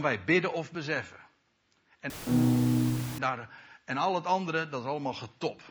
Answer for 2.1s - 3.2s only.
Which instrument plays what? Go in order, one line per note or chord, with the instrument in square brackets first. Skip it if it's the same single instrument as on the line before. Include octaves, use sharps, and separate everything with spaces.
[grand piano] B2 D#3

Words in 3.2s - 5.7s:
daar, en al het andere, dat is allemaal getop.